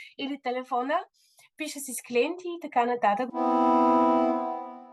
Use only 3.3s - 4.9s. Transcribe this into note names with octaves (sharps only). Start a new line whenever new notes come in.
B3 C4 E4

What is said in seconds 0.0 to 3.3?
или телефона. Пиша си с клиенти и така нататък.